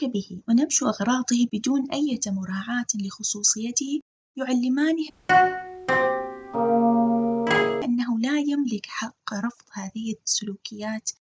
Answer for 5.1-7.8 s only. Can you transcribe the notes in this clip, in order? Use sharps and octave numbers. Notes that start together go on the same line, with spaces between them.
F#4
C4 G4
C#3 A#3
E4 G#4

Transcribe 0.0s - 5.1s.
به ونبش أغراضه بدون أية مراعاة لخصوصيته يعلمانه